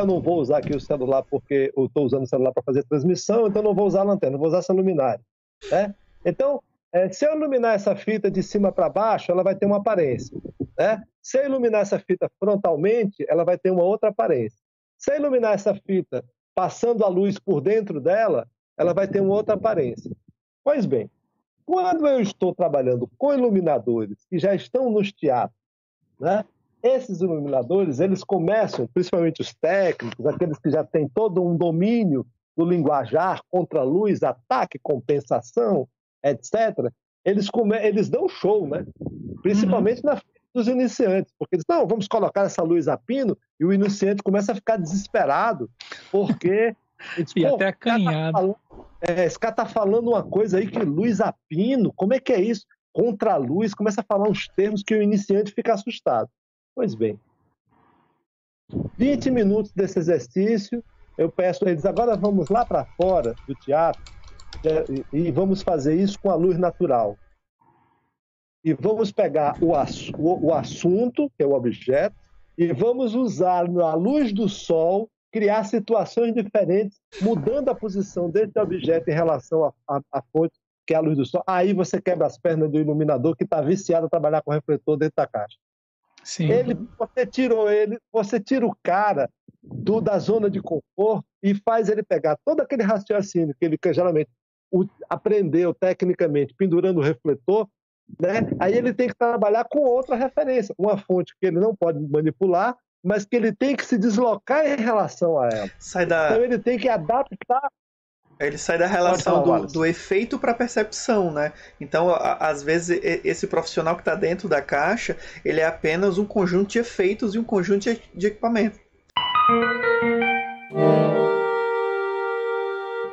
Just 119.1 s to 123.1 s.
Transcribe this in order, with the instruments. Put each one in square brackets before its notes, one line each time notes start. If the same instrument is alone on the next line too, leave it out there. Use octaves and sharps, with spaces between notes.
[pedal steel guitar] B5
D#6
A#3
B4
A#4
A#3
G5
[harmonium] D#3 E3 G3 A3 G4
G4 A#4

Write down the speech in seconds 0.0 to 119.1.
Eu não vou usar aqui o celular porque eu estou usando o celular para fazer transmissão, então não vou usar a lanterna, vou usar essa luminária. Né? Então, é, se eu iluminar essa fita de cima para baixo, ela vai ter uma aparência. Né? Se eu iluminar essa fita frontalmente, ela vai ter uma outra aparência. Se eu iluminar essa fita passando a luz por dentro dela, ela vai ter uma outra aparência. Pois bem, quando eu estou trabalhando com iluminadores que já estão nos teatros, né, esses iluminadores, eles começam, principalmente os técnicos, aqueles que já têm todo um domínio do linguajar, contra-luz, ataque, compensação, etc., eles, come... eles dão show, né? Principalmente uhum. na frente dos iniciantes, porque eles, não, vamos colocar essa luz a pino, e o iniciante começa a ficar desesperado, porque Disse, e até acanhado. Tá é, esse cara tá falando uma coisa aí que luz a pino, como é que é isso? Contra a luz, começa a falar uns termos que o iniciante fica assustado. Pois bem, 20 minutos desse exercício, eu peço a eles, agora vamos lá para fora do teatro e vamos fazer isso com a luz natural. E vamos pegar o, o, o assunto, que é o objeto, e vamos usar a luz do sol criar situações diferentes, mudando a posição desse objeto em relação à fonte, que é a luz do sol. Aí você quebra as pernas do iluminador que está viciado a trabalhar com refletor dentro da caixa. Sim. Ele, você tirou ele, você tira o cara do, da zona de conforto e faz ele pegar todo aquele raciocínio que ele que geralmente o, aprendeu tecnicamente pendurando o refletor, né? Aí ele tem que trabalhar com outra referência, uma fonte que ele não pode manipular, mas que ele tem que se deslocar em relação a ela. Sai da... Então ele tem que adaptar. Ele sai da relação falar, do, do, efeito para a percepção, né? Então, a, às vezes, esse profissional que está dentro da caixa, ele é apenas um conjunto de efeitos e um conjunto de, de equipamento.